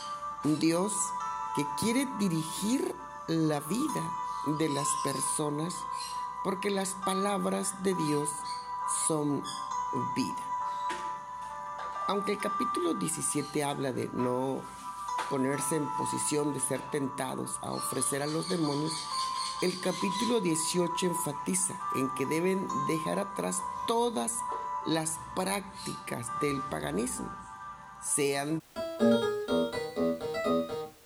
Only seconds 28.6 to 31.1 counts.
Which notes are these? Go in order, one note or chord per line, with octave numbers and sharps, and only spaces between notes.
E4
A#2 G#4
A#4
G#4
E2 A#4
D#3 B4
E2
D#3
E5
E2 D#5
D#3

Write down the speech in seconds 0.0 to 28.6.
Un Dios que quiere dirigir la vida de las personas porque las palabras de Dios son vida. Aunque el capítulo 17 habla de no ponerse en posición de ser tentados a ofrecer a los demonios, el capítulo 18 enfatiza en que deben dejar atrás todas las prácticas del paganismo, sean